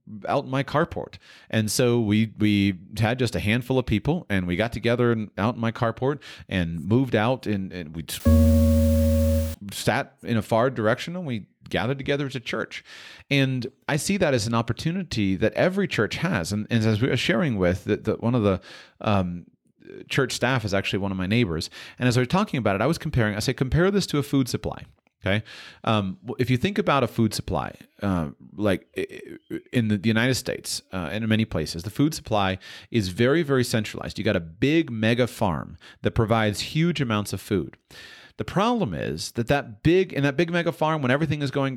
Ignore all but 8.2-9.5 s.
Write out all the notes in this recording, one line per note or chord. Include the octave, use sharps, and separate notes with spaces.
E2 A#3 C#5